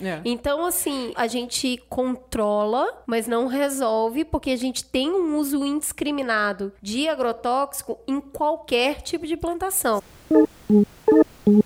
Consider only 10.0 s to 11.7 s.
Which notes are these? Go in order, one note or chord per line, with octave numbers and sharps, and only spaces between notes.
D#4 A4
G#3
D#4 A4
G#3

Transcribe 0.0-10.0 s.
falei. É. Então, assim, a gente controla, mas não resolve, porque a gente tem um uso indiscriminado de agrotóxico em qualquer tipo de plantação.